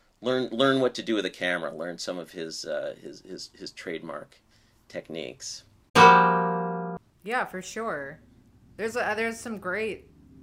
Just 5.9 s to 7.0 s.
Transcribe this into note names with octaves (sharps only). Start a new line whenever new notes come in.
F3 G3 A#3 F#4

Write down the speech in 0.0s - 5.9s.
learn learn what to do with a camera, learn some of his uh, his his his trademark techniques.